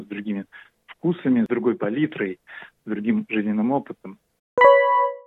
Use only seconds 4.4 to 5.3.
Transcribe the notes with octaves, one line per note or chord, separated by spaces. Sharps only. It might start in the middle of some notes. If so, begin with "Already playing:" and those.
B4 C#5 B5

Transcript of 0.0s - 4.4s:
с другими вкусами, с другой палитрой, с другим жизненным опытом.